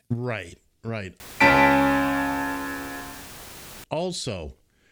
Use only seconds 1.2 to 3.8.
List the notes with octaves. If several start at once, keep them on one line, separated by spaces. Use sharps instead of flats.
C#2 C#4 A5 B6 D7